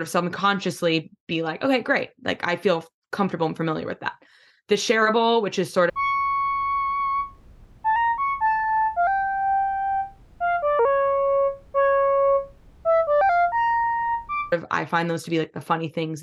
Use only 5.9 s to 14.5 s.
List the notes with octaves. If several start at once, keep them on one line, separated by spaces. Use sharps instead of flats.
C#6
A5
A#5
C#6
A5
F5
G5
F5
D5
A#4
C#5
C#5
E5
D5
G5
F5
A#5
D6